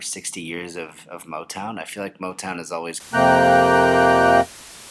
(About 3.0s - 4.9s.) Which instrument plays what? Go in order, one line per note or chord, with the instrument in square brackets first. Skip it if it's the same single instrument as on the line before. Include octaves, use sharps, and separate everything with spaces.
[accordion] F2 C3 A#3 G5 A#5 F#6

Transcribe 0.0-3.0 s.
60 years of, of Motown. I feel like Motown is always